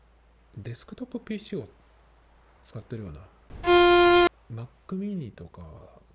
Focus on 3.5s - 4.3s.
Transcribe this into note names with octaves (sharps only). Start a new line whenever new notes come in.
F4